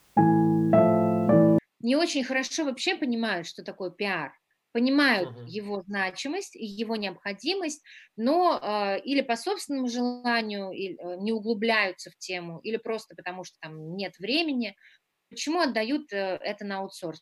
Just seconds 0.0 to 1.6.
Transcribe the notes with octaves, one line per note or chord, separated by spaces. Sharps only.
A2 E3 G#5
A2 F3 E5
A2 E3 D5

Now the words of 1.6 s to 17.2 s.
не очень хорошо вообще понимают, что такое пиар, понимают uh-huh. его значимость и его необходимость, но э, или по собственному желанию или, э, не углубляются в тему, или просто потому что там нет времени, Почему отдают э, это на аутсорс?